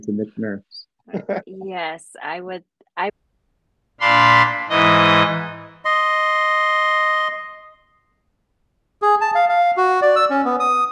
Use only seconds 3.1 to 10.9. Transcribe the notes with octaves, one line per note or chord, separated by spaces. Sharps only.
A#2 D4 F5 B5 C6
G#2 E3 D#5
D#5 C6
G#4
A5
F5
F5
F#4
D5
E6
C#4
B3
D#6